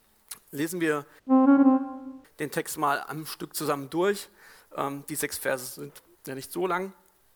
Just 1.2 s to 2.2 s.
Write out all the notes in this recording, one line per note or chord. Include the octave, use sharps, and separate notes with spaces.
C4
C#4
C#4
C4